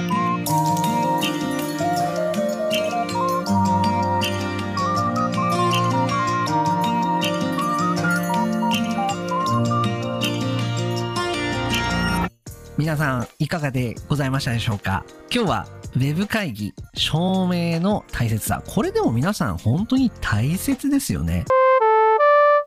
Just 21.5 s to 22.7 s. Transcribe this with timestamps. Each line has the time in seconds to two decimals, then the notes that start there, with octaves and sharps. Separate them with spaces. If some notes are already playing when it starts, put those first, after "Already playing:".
Already playing: C5
21.81 A4
22.19 D5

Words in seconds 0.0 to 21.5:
皆さんいかがでございましたでしょうか？今日は Web 会議、照明の大切さ。これでも皆さん本当に大切ですよね。